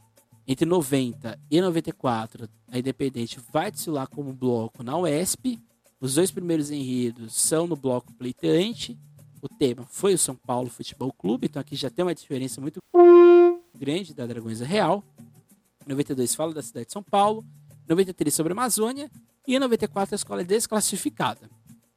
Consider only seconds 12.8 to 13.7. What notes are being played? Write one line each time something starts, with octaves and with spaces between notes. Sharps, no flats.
F4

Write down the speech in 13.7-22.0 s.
grande da Dragões Real. 92 fala da cidade de São Paulo, 93 sobre a Amazônia e em 94 a escola é desclassificada